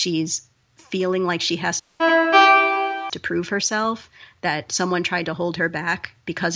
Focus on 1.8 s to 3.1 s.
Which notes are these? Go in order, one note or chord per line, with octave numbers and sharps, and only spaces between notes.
E4
G4